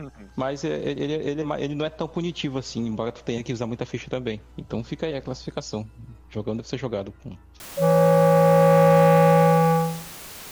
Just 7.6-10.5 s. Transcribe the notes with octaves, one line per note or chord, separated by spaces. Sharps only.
E3 C#5